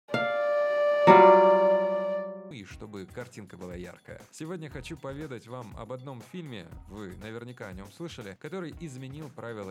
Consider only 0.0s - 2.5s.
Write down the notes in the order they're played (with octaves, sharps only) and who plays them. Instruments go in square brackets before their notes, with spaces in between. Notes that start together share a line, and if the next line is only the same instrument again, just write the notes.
[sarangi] D5 [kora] F5
[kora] F#3 G3 F4